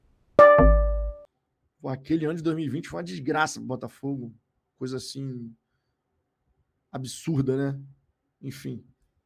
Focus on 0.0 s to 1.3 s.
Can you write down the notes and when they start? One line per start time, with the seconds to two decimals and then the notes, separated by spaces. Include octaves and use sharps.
0.39 D5
0.59 G#1